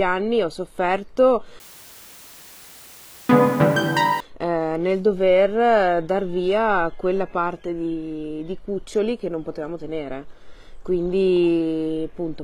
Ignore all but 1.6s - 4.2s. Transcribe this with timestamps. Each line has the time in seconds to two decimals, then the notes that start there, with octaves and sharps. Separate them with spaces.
3.29 D3 G#3 B3
3.60 D3 E3 G3
3.76 G6
3.97 A#5 B5